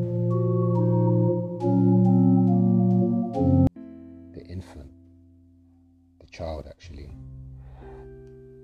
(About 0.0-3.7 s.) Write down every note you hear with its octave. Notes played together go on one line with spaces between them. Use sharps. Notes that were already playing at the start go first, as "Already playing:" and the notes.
Already playing: A#2 F3
F#4
D#4
A#2 F#3 C#4
C4
A#3
A#3
F#2 C#3 F3 C4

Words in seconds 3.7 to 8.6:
the infant, the child actually.